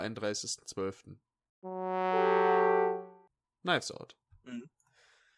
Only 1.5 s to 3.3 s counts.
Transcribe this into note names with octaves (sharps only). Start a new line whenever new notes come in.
F#3
F#4 G4 A4